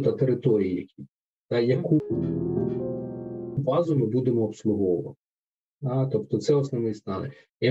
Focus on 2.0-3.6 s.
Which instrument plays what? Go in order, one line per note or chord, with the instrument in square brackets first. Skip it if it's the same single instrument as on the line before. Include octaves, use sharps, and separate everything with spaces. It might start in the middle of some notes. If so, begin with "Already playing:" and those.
Already playing: [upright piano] G#4
E1 E2 C3
E4
F4
F#4
C#2 B2 F#3 G4
C5